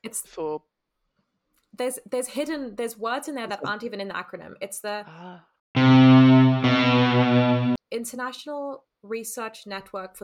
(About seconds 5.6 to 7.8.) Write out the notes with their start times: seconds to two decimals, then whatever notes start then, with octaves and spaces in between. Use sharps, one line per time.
5.76 C3
6.64 B2